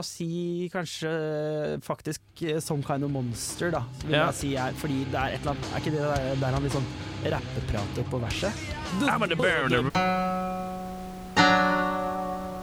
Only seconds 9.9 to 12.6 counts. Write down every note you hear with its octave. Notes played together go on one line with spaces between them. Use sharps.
F#3
F#3 D4 A#5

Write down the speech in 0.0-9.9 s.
oss si kanskje faktisk eh, Some Kind of Monster, da. Vil Ja. jeg si er, fordi det er et eller annet Er ikke det der, der han liksom rappeprater på verset?